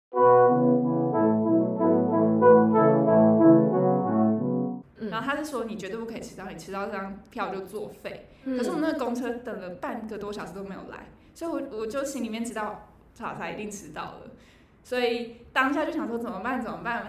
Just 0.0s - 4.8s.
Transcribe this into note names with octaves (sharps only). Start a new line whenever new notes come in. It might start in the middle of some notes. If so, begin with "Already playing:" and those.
B2 B3 F#4 B4
C#3 E3 B3
C#3 E3 B3
A2 E3 A3 E4 A4
B2 F#3 A3 E4
A2 F#3 B3 E4 A4
A2 E3 A3 E4 A4
A2 E3 A3 F#4 B4
C#3 E3 A3 E4 A4
A2 E3 A3 E4
C#3 E3 A3 E4
C#3 F#3 B3 C#4 F#4
A2 A3 C#4 F#4
C#3 F#3 B3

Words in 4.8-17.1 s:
嗯、然后他是说你绝对不可以迟到，你迟到这张票就作废。嗯、可是我们那个公车等了半个多小时都没有来，所以我我就心里面知道查查一定迟到了，所以当下就想说怎么办怎么办？